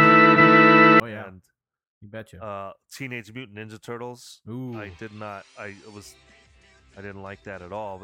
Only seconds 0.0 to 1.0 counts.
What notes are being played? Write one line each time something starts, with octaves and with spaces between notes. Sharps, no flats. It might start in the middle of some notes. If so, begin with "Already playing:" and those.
Already playing: D#3 A3 E4 B4 E5
D#3 A3 E4 B4 E5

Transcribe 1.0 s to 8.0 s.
Oh, yeah. And you betcha. uh, Teenage Mutant Ninja Turtles. Ooh. I did not. I was. I didn't like that at all.